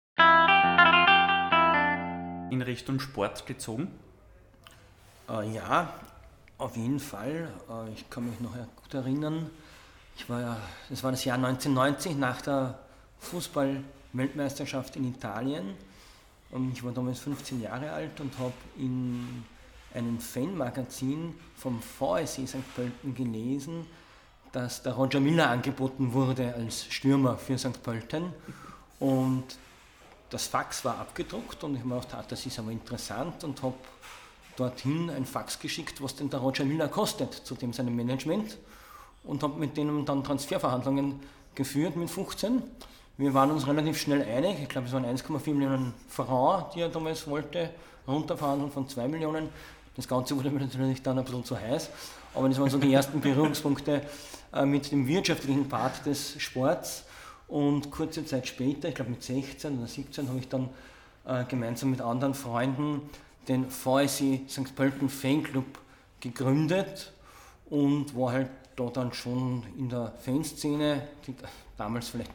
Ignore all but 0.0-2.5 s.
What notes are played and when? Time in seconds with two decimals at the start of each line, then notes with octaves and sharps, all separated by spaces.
0.18 F2 E4
0.48 G4
0.64 F2
0.78 F4
0.85 E4
0.93 F4
1.07 F2 G4
1.29 G4
1.51 F2 E4
1.74 D4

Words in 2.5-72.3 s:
in Richtung Sport gezogen? Äh, ja, auf jeden Fall. Äh, ich kann mich noch gut erinnern. Ich war ja, das war das Jahr 1990 nach der Fußball-Weltmeisterschaft in Italien. Ich war damals 15 Jahre alt und habe in einem Fanmagazin vom VSC St. Pölten gelesen, dass der Roger Miller angeboten wurde als Stürmer für St. Pölten. Und das Fax war abgedruckt und ich habe mir gedacht, ah, das ist aber interessant und habe dorthin ein Fax geschickt, was denn der Roger Miller kostet, zu dem seinem Management. Und habe mit denen dann Transferverhandlungen geführt mit 15. Wir waren uns relativ schnell einig, ich glaube es waren 1,4 Millionen Franc, die er damals wollte, runterverhandeln von 2 Millionen. Das Ganze wurde mir natürlich dann ein bisschen zu heiß, aber das waren so die ersten Berührungspunkte äh, mit dem wirtschaftlichen Part des Sports. Und kurze Zeit später, ich glaube mit 16 oder 17, habe ich dann äh, gemeinsam mit anderen Freunden den VSC St. Pölten Fanclub gegründet und war halt da dann schon in der Fanszene, die damals vielleicht